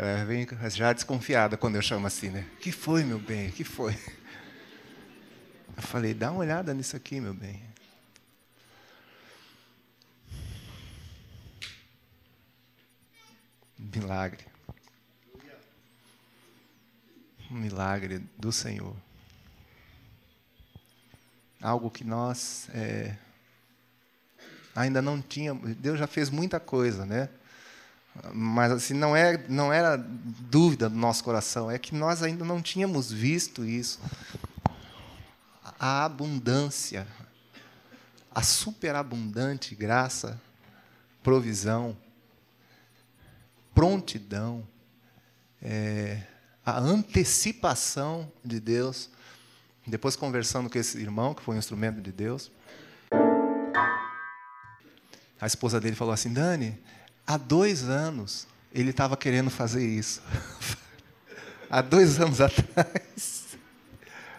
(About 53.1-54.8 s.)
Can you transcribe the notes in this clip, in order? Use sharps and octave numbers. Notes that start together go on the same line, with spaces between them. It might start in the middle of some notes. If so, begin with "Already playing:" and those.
A#3 C#4 D4 E4 A4
B5 C#6 D#6 G6 A6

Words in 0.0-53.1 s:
Ela vem já desconfiada quando eu chamo assim, né? Que foi, meu bem? Que foi? Eu falei, dá uma olhada nisso aqui, meu bem. Milagre. Um milagre do Senhor. Algo que nós é, ainda não tínhamos. Deus já fez muita coisa, né? Mas assim não é não era dúvida do nosso coração, é que nós ainda não tínhamos visto isso. A abundância, a superabundante graça, provisão, prontidão, é, a antecipação de Deus. Depois conversando com esse irmão que foi um instrumento de Deus,